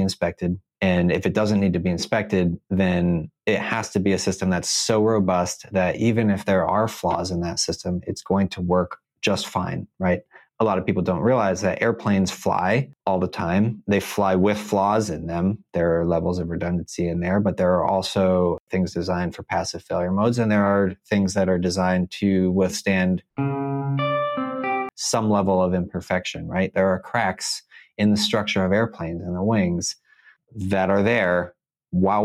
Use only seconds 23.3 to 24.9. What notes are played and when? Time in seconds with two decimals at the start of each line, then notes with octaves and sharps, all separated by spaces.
23.38 C#3
23.99 D5
24.37 C4
24.64 G4